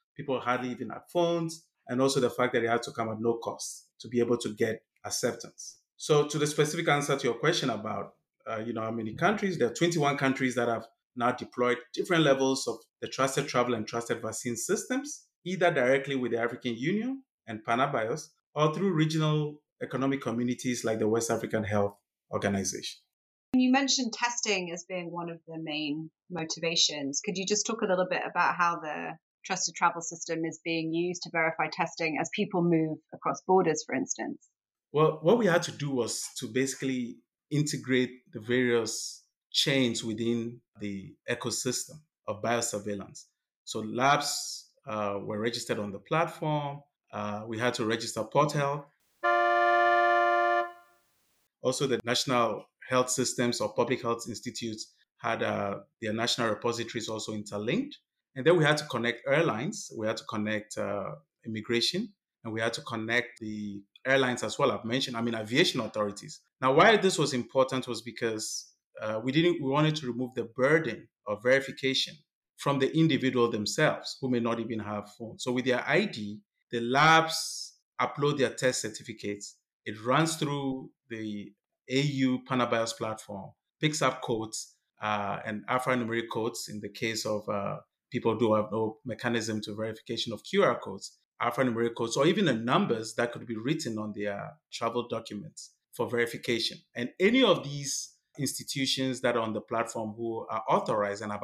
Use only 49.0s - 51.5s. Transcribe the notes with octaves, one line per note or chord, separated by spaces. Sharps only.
F4 D5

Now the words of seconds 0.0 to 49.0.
people hardly even have phones, and also the fact that they have to come at no cost to be able to get acceptance. So, to the specific answer to your question about, uh, you know, how many countries, there are 21 countries that have now deployed different levels of the trusted travel and trusted vaccine systems, either directly with the African Union and PanaBios or through regional economic communities like the West African Health Organization. You mentioned testing as being one of the main motivations. Could you just talk a little bit about how the trusted travel system is being used to verify testing as people move across borders, for instance? Well, what we had to do was to basically integrate the various chains within the ecosystem of biosurveillance. So labs uh, were registered on the platform. Uh, we had to register Port Health.